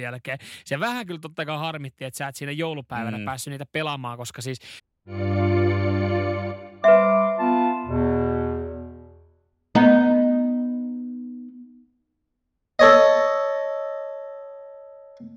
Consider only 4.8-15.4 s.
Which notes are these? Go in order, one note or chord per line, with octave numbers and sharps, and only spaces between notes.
G2 F4 D5 C#7
G3 B4 E5 C6 D6
B3 F4 A5
E2 B2
B3 D#4
A4 C#5 D#5